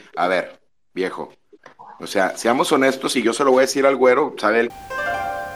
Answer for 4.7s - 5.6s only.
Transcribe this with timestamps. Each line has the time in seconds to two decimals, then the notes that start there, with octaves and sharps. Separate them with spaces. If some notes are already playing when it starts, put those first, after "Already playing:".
Already playing: G5
4.90 C5
4.98 D5
5.06 F5
5.14 G5